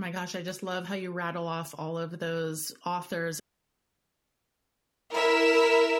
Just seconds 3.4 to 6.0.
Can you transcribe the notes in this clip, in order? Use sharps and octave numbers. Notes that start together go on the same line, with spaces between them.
E4 A#4 E5